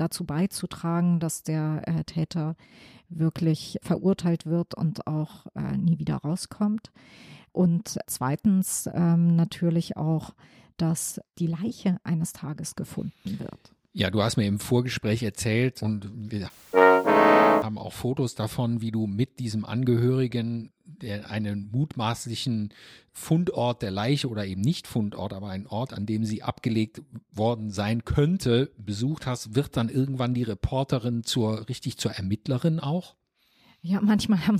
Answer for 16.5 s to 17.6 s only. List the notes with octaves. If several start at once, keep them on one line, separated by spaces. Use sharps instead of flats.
F#2 A#4
B1 E2 C#3 G#3 A3 D#4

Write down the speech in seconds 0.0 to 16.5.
dazu beizutragen, dass der äh, Täter wirklich verurteilt wird und auch äh, nie wieder rauskommt. Und zweitens ähm, natürlich auch, dass die Leiche eines Tages gefunden wird. Ja, du hast mir im Vorgespräch erzählt und wir